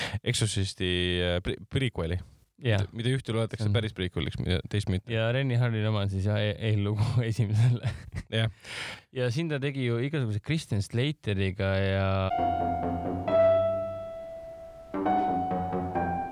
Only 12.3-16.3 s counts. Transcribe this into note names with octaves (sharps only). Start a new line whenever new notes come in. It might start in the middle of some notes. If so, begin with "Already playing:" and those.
Already playing: F5 F#5
F2
F2
F2
F#2
G2 E5
G2
G#2 F#5
F#2
F#2
F#2
F2 G5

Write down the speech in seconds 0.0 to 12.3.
Exorcisti äh, pre- prequel'i, jah, mida ühte loetakse Mm. päris prequel'iks, mida teist mitte. ja Renny Harlin oma on siis jah, eellugu esimesele. jah, ja siin ta tegi ju igasuguse Kristen Slateriga ja.